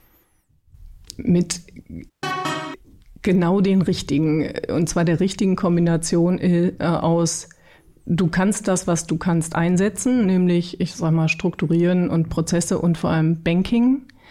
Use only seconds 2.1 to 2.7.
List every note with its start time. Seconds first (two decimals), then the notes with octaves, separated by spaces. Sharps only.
2.23 F#4
2.45 D#4